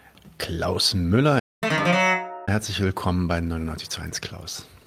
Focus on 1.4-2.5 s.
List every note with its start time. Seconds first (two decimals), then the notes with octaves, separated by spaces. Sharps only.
1.63 A3
1.70 D#3
1.78 G2
1.85 F3
1.93 F#3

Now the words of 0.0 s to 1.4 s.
Klaus Müller.